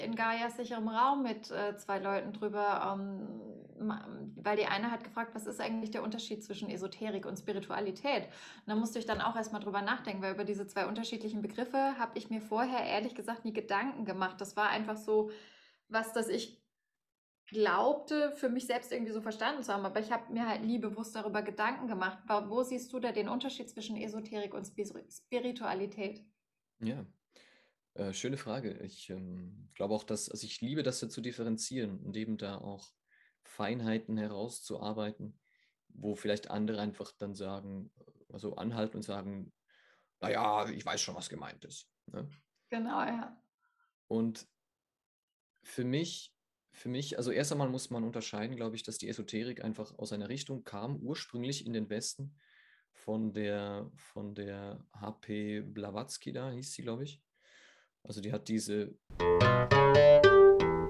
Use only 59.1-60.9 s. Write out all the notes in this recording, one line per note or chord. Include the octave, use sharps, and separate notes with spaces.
F2
B2 F4
C#3 C#4
D3
G4
E2